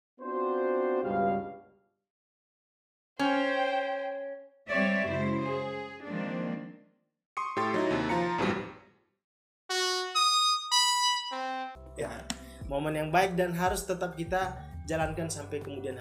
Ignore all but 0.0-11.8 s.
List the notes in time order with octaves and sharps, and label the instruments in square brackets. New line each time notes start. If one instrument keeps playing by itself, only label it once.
[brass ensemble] B3 C4 D4 F4 F#4 C5
C#2 G2 B2 G3 G4 F5
[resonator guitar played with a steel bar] C#4 [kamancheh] C5 G5
[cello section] G3 C4 G4 C#5 D5 E5
F#2 C#3 G#3 E4 C5
G#4
D#3 F3 G#3 A#3 C4 D4
[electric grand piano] C6 C#6 D#6 C#7
A2 G4 A4 C6 A6
F#3 D#4 E4
D#2 C3
F3 F4 A#5 C#7
A1 F2 G#2 B2 F3 G3
[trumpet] F#4
D#6
B5
C4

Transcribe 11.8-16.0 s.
Ya, momen yang baik dan harus tetap kita jalankan sampai kemudian